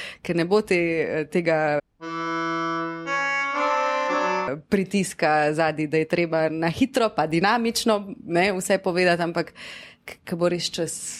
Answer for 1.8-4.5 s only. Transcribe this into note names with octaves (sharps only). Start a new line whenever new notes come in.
E3
C#4
C4 D4
F#3 D4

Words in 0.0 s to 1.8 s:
ker ne bo te, tega